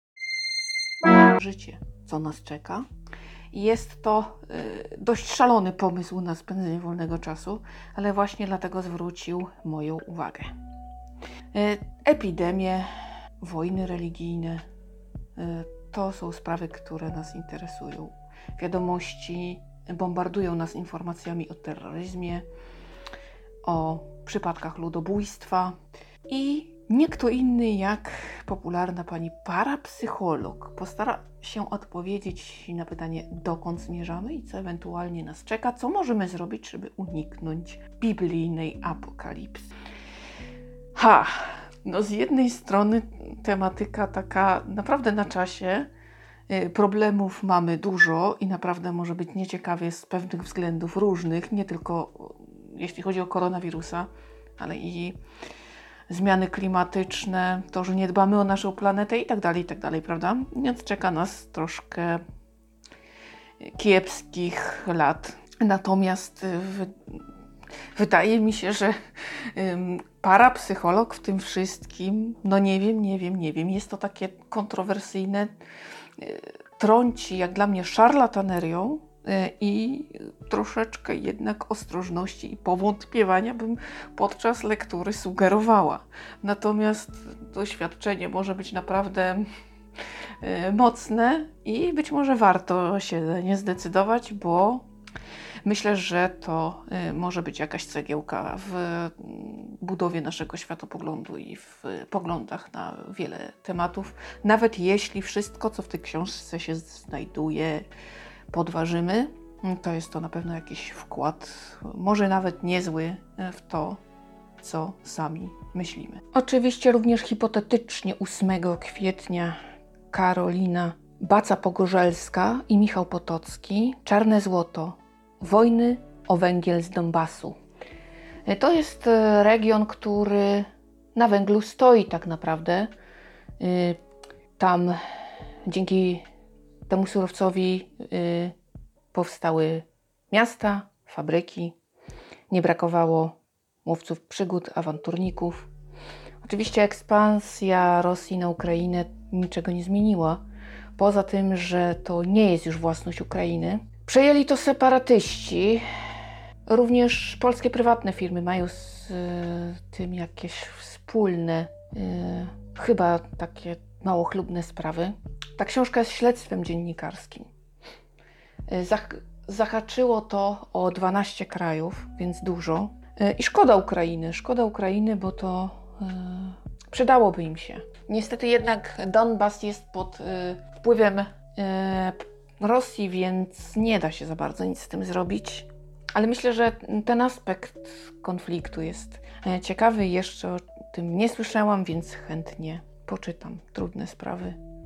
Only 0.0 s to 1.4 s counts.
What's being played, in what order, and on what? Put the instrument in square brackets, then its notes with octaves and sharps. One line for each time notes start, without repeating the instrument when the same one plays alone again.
[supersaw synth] C7
[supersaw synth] F#3 A#3 [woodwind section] E4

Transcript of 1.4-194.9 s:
życie. Co nas czeka? Jest to e, dość szalony pomysł na spędzenie wolnego czasu, ale właśnie dlatego zwrócił moją uwagę. E, epidemie, wojny religijne to są sprawy, które nas interesują. Wiadomości bombardują nas informacjami o terroryzmie, o przypadkach ludobójstwa i nie kto inny jak popularna pani parapsycholog postara się odpowiedzieć na pytanie, dokąd zmierzamy i co ewentualnie nas czeka, co możemy zrobić, żeby uniknąć biblijnej apokalipsy. Ha! No, z jednej strony tematyka taka naprawdę na czasie, Y, problemów mamy dużo i naprawdę może być nieciekawie z pewnych względów różnych, nie tylko y, jeśli chodzi o koronawirusa, ale i zmiany klimatyczne, to, że nie dbamy o naszą planetę i tak dalej, i tak dalej, prawda? Więc czeka nas troszkę kiepskich lat. Natomiast y, wydaje mi się, że parapsycholog w tym wszystkim, no nie wiem, nie wiem, nie wiem, jest to takie kontrowersyjne trąci jak dla mnie szarlatanerią e, i troszeczkę jednak ostrożności i powątpiewania bym podczas lektury sugerowała. Natomiast doświadczenie może być naprawdę e, mocne i być może warto się nie zdecydować, bo Myślę, że to y, może być jakaś cegiełka w budowie naszego światopoglądu i w poglądach na wiele tematów. Nawet jeśli wszystko, co w tej książce się znajduje, podważymy, to jest to na pewno jakiś wkład, może nawet niezły, y, w to, co sami myślimy. Oczywiście również hipotetycznie 8 kwietnia Karolina Baca-Pogorzelska i Michał Potocki Czarne Złoto wojny o węgiel z Donbasu. E, to jest e, region, który na węglu stoi tak naprawdę. E, tam dzięki temu surowcowi powstały miasta, fabryki. Nie brakowało łowców przygód, awanturników. Oczywiście ekspansja Rosji na Ukrainę niczego nie zmieniła. Poza tym, że to nie jest już własność Ukrainy, Przejęli to separatyści. Również polskie prywatne firmy mają z y, tym jakieś wspólne, y, chyba takie mało chlubne sprawy. Ta książka jest śledztwem dziennikarskim. Y, zah zahaczyło to o 12 krajów, więc dużo. I szkoda Ukrainy, szkoda Ukrainy, bo to przydałoby im się. Niestety jednak Donbas jest pod wpływem Rosji, więc nie da się za bardzo nic z tym zrobić. Ale myślę, że ten aspekt konfliktu jest e, ciekawy. Jeszcze o tym nie słyszałam, więc chętnie poczytam. Trudne sprawy,